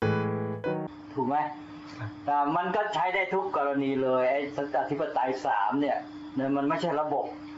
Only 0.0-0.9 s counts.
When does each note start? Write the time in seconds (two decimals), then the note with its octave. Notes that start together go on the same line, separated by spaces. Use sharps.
0.02 A2 E3 G#3 B4
0.64 D#3 F#3 B4